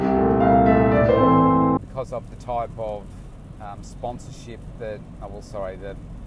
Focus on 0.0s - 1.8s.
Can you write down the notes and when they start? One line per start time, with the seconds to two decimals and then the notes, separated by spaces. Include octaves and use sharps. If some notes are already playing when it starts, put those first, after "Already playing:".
Already playing: C2 G4
0.15 A#2 A3
0.40 C2 F5
0.66 A#2 A3 E5
0.91 A2 D5
1.09 C5
1.17 E3 A3 C4
1.43 A2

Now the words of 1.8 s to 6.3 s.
because of the type of um, sponsorship that, oh, well, sorry, the